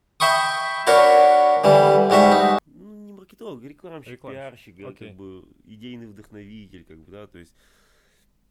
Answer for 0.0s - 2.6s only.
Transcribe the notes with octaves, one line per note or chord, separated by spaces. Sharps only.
E5 G5 B5 C#6 D#6
D4 F#4 A#4 C#5 B5
D3 E3 G3
G#2 G3 F#4 E5
D#4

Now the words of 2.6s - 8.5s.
Ну, не маркетолог, рекламщик, Рекламщик, пиарщик, окей. как бы идейный вдохновитель, как бы, да, то есть